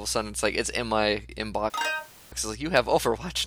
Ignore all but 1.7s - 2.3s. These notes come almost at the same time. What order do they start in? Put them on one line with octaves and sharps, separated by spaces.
D#6 A#5 G6 D#5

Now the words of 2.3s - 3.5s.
It's like you have Overwatch